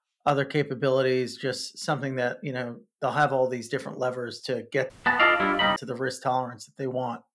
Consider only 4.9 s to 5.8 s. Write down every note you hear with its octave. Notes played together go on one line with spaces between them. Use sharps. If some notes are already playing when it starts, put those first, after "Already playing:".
B3 A5
E4 F4 A4 D5 D#5 F5
G2 G3 E4 F4
C2 F#2 G3 D#4 B5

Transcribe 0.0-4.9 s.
other capabilities, just something that, you know, they'll have all these different levers to get